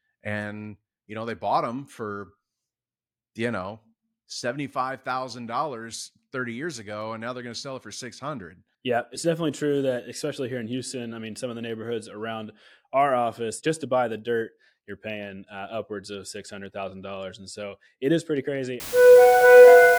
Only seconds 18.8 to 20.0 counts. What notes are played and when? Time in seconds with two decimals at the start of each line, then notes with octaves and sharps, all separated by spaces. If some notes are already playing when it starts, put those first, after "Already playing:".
18.93 B4
19.17 F#5
19.42 B4
19.66 F5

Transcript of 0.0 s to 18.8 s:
and you know they bought them for you know $75,000 30 years ago and now they're going to sell it for 600 yeah it's definitely true that especially here in Houston I mean some of the neighborhoods around our office just to buy the dirt you're paying uh, upwards of six hundred thousand dollars, and so it is pretty crazy.